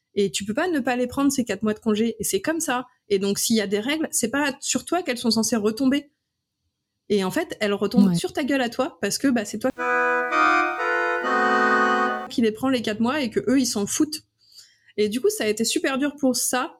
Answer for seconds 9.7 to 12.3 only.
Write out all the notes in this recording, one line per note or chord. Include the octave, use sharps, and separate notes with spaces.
B3 E4 B4
D#4 F4 D#5 F#5 D6 D#6
F4 A4 B4 A#5
A3 B3 C4 F#4 D#5 F#6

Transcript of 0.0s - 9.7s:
et tu peux pas ne pas les prendre ces quatre mois de congé et c'est comme ça. Et donc s'il y a des règles, c'est pas sur toi qu'elles sont censées retomber. Et en fait, elles retombent sur ta gueule à toi parce que bah c'est toi